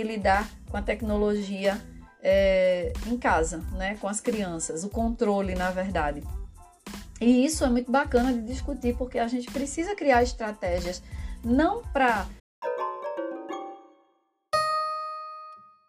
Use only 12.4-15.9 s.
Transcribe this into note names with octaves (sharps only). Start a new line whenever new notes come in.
A4 B4 C#5 D#5 A#5 B5
F#4 G#4 D#5 A5 A#5 C6
G#4 D5 A#5
E4 F4 G#4 C5 C#5
C#4 A4
D#4 F4 G4 G#4 G5 D6
D#5